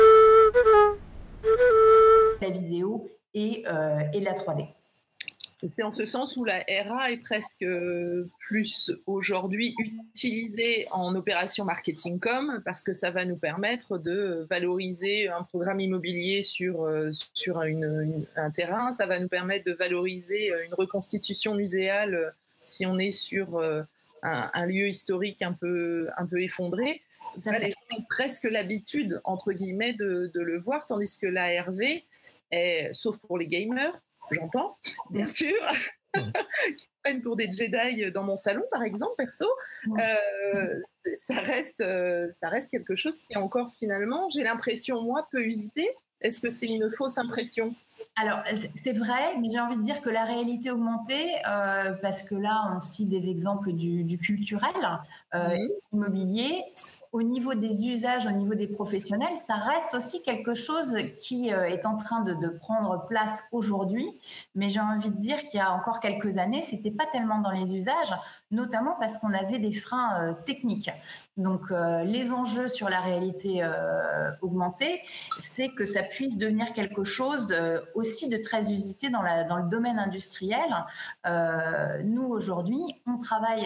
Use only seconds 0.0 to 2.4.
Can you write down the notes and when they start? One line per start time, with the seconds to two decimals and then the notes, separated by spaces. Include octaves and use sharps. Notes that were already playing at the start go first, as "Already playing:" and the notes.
Already playing: A4
0.54 B4
0.64 A4
0.74 G#4
1.44 A4
1.58 B4
1.71 A4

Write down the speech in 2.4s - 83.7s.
la vidéo et, et de la 3D. C'est en ce sens où la RA est presque plus aujourd'hui utilisée en opération marketing com parce que ça va nous permettre de valoriser un programme immobilier sur, sur un terrain, ça va nous permettre de valoriser une reconstitution muséale si on est sur un, lieu historique un peu, un peu effondré. Ça a presque l'habitude, entre guillemets, de, de, le voir, tandis que la RV, est, sauf pour les gamers, j'entends, bien sûr, qui prennent pour des Jedi dans mon salon, par exemple, perso, euh, ça, reste, euh, ça reste quelque chose qui est encore finalement, j'ai l'impression, moi, peu usité. Est-ce que c'est une fausse impression? Alors, c'est vrai, mais j'ai envie de dire que la réalité augmentée, euh, parce que là, on cite des exemples du, culturel, immobilier, au niveau des usages, au niveau des professionnels, ça reste aussi quelque chose qui euh, est en train de, prendre place aujourd'hui. Mais j'ai envie de dire qu'il y a encore quelques années, c'était pas tellement dans les usages, notamment parce qu'on avait des freins euh, techniques. Donc, euh, les enjeux sur la réalité euh, augmentée, c'est que ça puisse devenir quelque chose aussi de très usité dans, le domaine industriel. Euh, nous, aujourd'hui, on travaille